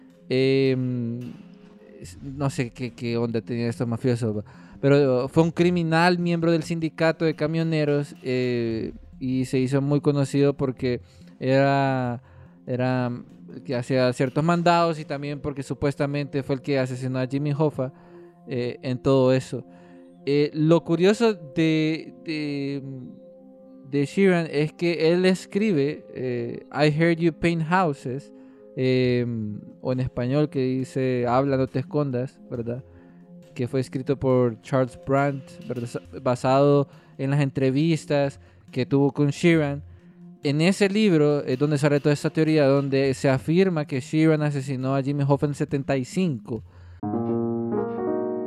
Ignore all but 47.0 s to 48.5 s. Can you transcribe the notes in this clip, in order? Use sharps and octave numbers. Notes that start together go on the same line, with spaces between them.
G#2
A#2
A#2
G#3
A#3
F#4
D#4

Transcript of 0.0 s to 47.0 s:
Es- no sé qué, qué onda tenía estos mafiosos, pero fue un criminal miembro del sindicato de camioneros eh, y se hizo muy conocido porque era, era que hacía ciertos mandados y también porque supuestamente fue el que asesinó a Jimmy Hoffa eh, en todo eso. Eh, lo curioso de, de, de Sheeran es que él escribe I Heard You Paint Houses eh, o en español que dice Habla, no te escondas, ¿verdad? Que fue escrito por Charles Brandt, basado en las entrevistas que tuvo con Sheeran. En ese libro es donde sale toda esta teoría, donde se afirma que Sheeran asesinó a Jimmy Hoffa en 75.